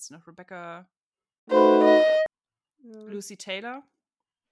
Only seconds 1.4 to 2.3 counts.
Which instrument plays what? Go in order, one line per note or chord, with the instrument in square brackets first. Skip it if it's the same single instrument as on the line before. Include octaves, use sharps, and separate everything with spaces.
[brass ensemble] A3 D#4 F#4 B4 [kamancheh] C5
[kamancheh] D#5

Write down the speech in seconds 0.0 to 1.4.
sie noch, Rebecca